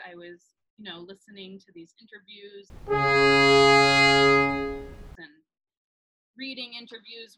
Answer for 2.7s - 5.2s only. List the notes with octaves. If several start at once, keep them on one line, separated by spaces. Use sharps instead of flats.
C#3 G#4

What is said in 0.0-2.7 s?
I was, you know, listening to these interviews